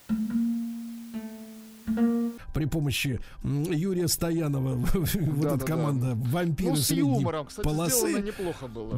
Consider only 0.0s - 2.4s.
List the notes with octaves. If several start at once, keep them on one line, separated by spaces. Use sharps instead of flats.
A3
A#3
A3
A3
A#3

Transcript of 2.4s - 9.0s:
при помощи Юрия Стоянова вот эта команда вампиры Ну, с средней юмором, кстати, полосы. неплохо было.